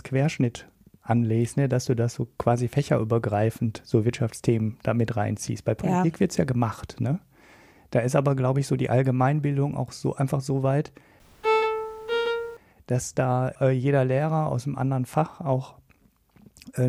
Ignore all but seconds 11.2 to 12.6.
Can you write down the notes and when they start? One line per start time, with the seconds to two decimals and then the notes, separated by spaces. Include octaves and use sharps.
11.44 A4
12.09 A#4